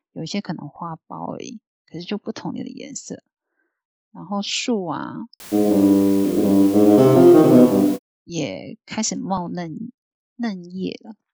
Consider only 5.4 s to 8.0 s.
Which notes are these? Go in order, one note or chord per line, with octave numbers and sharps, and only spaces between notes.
G#2
G#2
G2
F2
G#2
G2
G#2
G#2
C3
F3
D#3
C3
B2
G2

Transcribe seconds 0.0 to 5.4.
有一些可能花苞而已，可是就不同的颜色。然后树啊